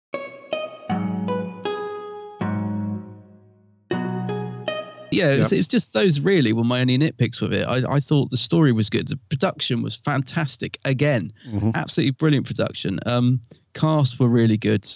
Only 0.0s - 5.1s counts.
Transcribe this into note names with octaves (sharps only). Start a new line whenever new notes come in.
C#5
D#5
G#2 F#3 F#5
B4
G#4
G#2 F#3
B2 F#3 F#4
G#4
D#5